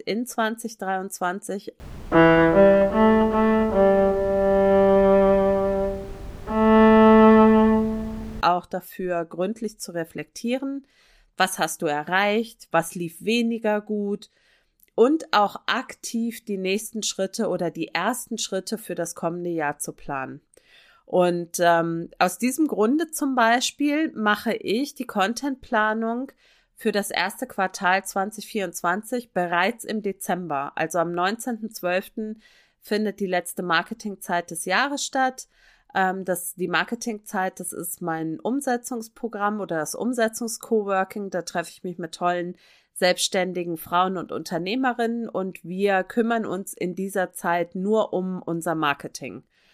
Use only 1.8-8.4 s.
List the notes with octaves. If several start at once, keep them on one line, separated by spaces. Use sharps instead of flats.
E3
G3
A3
A3
G3
G3
A3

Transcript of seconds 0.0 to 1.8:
in 2023